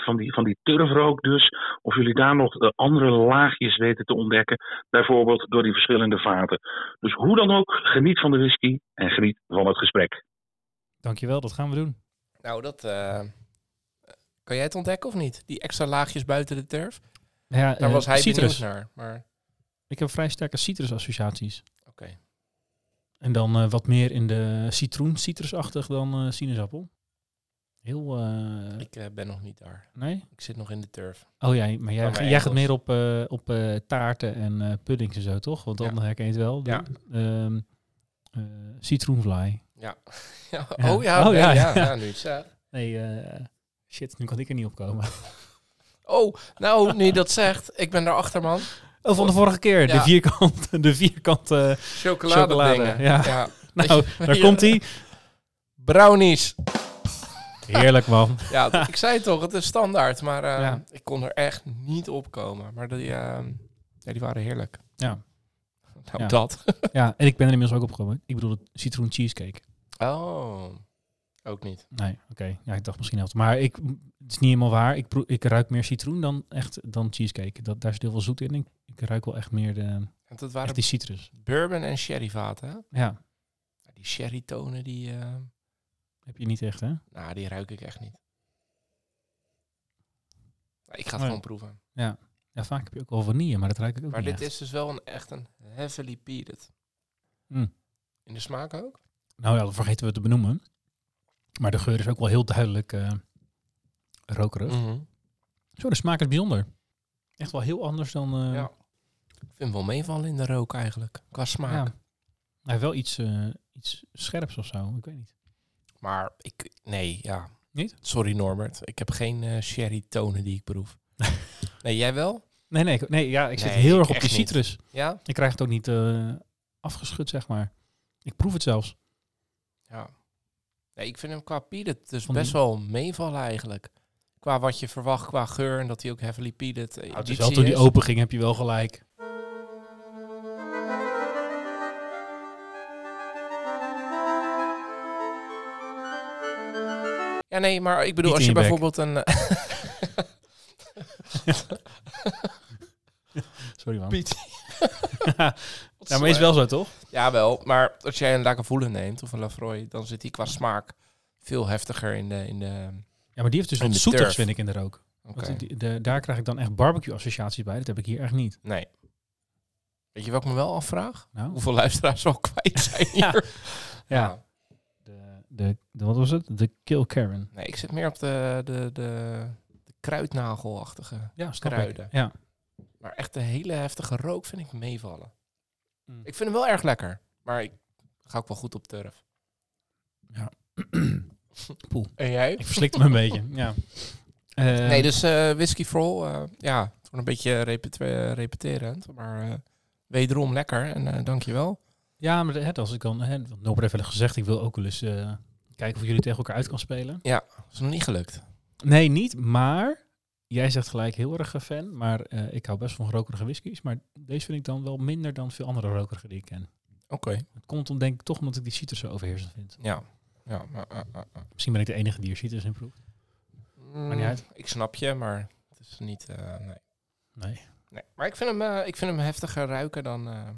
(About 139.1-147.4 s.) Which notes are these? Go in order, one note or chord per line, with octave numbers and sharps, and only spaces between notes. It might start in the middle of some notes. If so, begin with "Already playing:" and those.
A3 A#4
A3
A3
A3
A3
A3
A3
A3
A3
D#4 C5
A3 B4
C4 B4
C5
C4 B4
A#4
D4 B4
D4 D5
D4 D#5
G4 D5
D4 D#5
D4
G4 F5
D4
G4
G4
D4 G#5
D4
G4 A5
D4 G#5
D4 A5
D4 A#5
C4 A#5
C4 A5
C4 A5
E4 A#5
C4 A#5
E4 A5
C4 G#5
C4
A4
E4
A4 A#5
C4
A4 C#6
C4
C4 D6
C4
F#6
D4 G6
D4
A4 F#6
A3
A3 G6
D4 F#6
A4 F6
F#4 E6